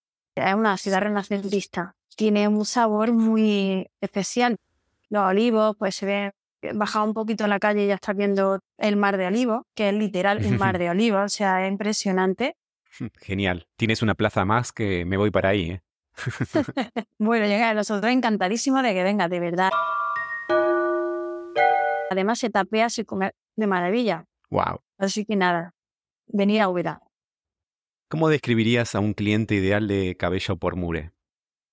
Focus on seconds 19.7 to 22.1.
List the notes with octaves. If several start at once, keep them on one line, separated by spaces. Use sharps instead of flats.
E5 B5 C#6 D6 F6
A#6
F4 D#5 G#5 D6 F#6
A#4 D5 F#5 G5 F#6 B6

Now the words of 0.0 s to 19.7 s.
Es una ciudad renacentista. Tiene un sabor muy especial los olivos, pues se ve, baja un poquito la calle y ya estás viendo el mar de olivos, que es literal un mar de olivos, o sea, es impresionante. Genial. Tienes una plaza más que me voy para ahí, ¿eh? bueno, llega nosotros encantadísimos de que venga, de verdad.